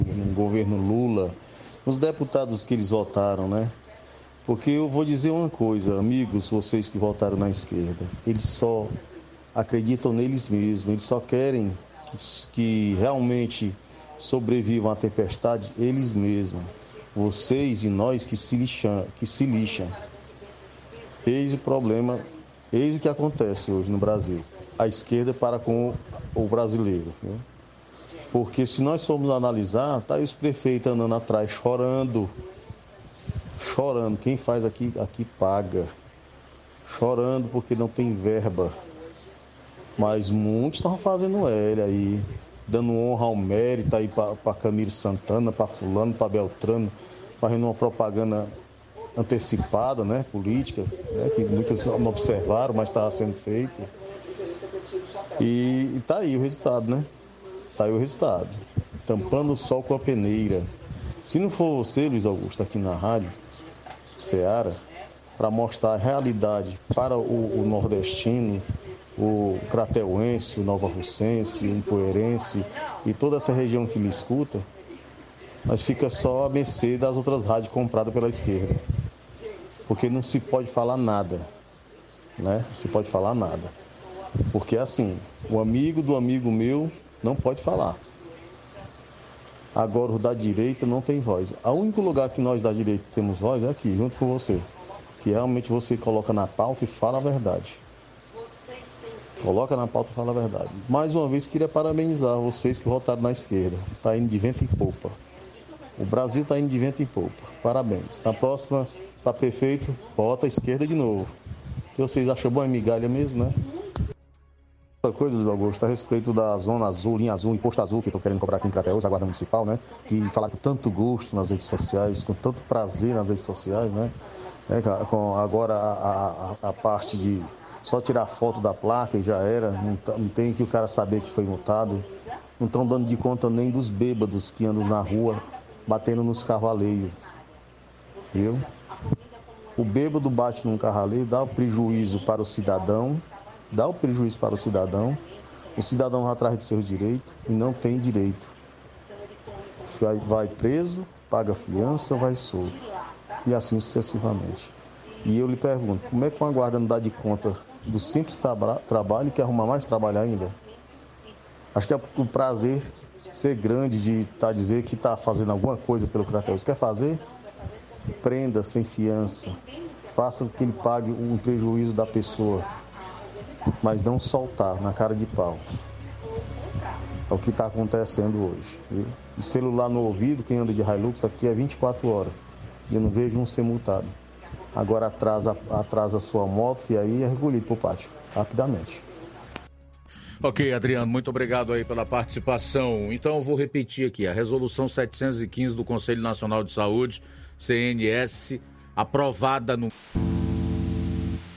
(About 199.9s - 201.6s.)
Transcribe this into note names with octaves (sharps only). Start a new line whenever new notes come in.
B1 F2 A2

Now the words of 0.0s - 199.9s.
no governo Lula, nos deputados que eles votaram, né? Porque eu vou dizer uma coisa, amigos, vocês que votaram na esquerda, eles só acreditam neles mesmos, eles só querem que, que realmente sobrevivam à tempestade eles mesmos. Vocês e nós que se lixam, que se lixam. Eis o problema, eis o que acontece hoje no Brasil. A esquerda para com o brasileiro. Né? Porque se nós formos analisar, tá aí os prefeitos andando atrás chorando. Chorando. Quem faz aqui, aqui paga. Chorando porque não tem verba. Mas muitos estão fazendo L aí dando honra ao mérito aí para Camilo Santana, para Fulano, para Beltrano, fazendo uma propaganda antecipada, né, política, né, que muitos não observaram, mas estava sendo feita. E, está aí o resultado, né? Está aí o resultado. Tampando o sol com a peneira. Se não for você, Luiz Augusto, aqui na rádio, Seara, para mostrar a realidade para o, o nordestino, o Crateuense, o Nova Russense, o Empoeirense e toda essa região que me escuta, mas fica só a mercê das outras rádios compradas pela esquerda. Porque não se pode falar nada, né? Se pode falar nada. Porque assim, o amigo do amigo meu não pode falar. Agora o da direita não tem voz. O único lugar que nós da direita temos voz é aqui, junto com você. Que realmente você coloca na pauta e fala a verdade. Coloca na pauta e fala a verdade. Mais uma vez, queria parabenizar vocês que votaram na esquerda. Está indo de vento em popa. O Brasil está indo de vento em popa. Parabéns. Na próxima, para prefeito, bota a esquerda de novo. Que vocês acham bom é migalha mesmo, né? Outra coisa, Luiz Augusto, a respeito da zona azul, linha azul, imposto azul que estão querendo cobrar aqui em Crateus, a Guarda Municipal, né? Que falaram com tanto gosto nas redes sociais, com tanto prazer nas redes sociais, né? É, com agora a, a, a parte de só tirar foto da placa e já era, não, não tem que o cara saber que foi multado. Não estão dando de conta nem dos bêbados que andam na rua batendo nos carros. Viu? O bêbado bate num carro alheio, dá o prejuízo para o cidadão, dá o prejuízo para o cidadão, o cidadão vai atrás de seus direitos e não tem direito. Vai preso, paga fiança, vai solto. E assim sucessivamente. E eu lhe pergunto, como é que uma guarda não dá de conta do simples tra trabalho e quer arrumar mais trabalho ainda? Acho que é o prazer ser grande de estar tá, dizer que está fazendo alguma coisa pelo Crateus. Quer fazer? Prenda sem fiança. Faça que ele pague o prejuízo da pessoa. Mas não soltar na cara de pau. É o que está acontecendo hoje. Viu? Celular no ouvido, quem anda de Hilux aqui é 24 horas. E eu não vejo um ser multado agora atrasa, atrasa a sua moto e aí é recolhido para o pátio, rapidamente. Ok, Adriano, muito obrigado aí pela participação. Então eu vou repetir aqui, a resolução 715 do Conselho Nacional de Saúde, CNS, aprovada no